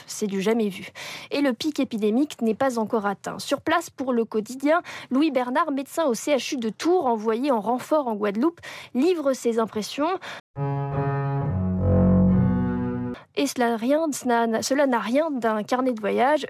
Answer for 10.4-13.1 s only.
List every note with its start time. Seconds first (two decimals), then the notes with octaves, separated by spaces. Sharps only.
10.57 C#3
10.92 C#3
11.45 F#2
11.79 F#1
12.29 B2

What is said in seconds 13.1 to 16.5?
Et cela n'a rien d'un carnet de voyage.